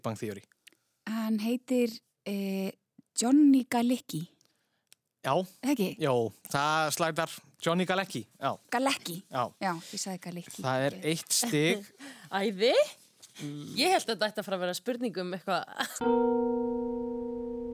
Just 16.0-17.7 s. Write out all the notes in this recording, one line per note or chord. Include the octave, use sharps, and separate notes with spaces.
B3 A#4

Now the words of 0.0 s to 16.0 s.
Bang Theory? Hann heitir eh, Johnny Galecki. Já, Ekki? Jó, það slætar Johnny Galecki. Já, Galecki. já. Já, ég sagði Galecki. Það er eitt stig. Æði? Ég held að þetta ætti að fara að vera spurning um eitthvað